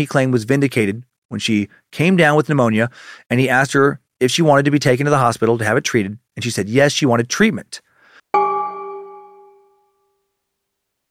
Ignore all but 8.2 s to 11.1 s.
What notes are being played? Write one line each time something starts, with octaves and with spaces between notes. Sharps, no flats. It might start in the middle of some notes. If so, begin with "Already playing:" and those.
G4 G#5 D6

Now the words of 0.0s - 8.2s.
he claimed was vindicated when she came down with pneumonia and he asked her if she wanted to be taken to the hospital to have it treated, and she said yes, she wanted treatment.